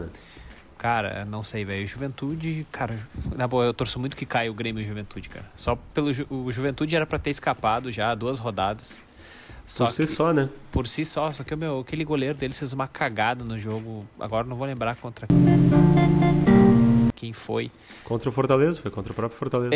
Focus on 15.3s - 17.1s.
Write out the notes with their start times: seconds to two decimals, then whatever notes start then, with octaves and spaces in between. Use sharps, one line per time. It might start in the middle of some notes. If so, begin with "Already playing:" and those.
Already playing: D2 C3 F3 D4
15.47 F4
15.71 D2 D3 F3 D4
15.97 F4
16.22 F4
16.47 C2 A#2 G3 A#3 G4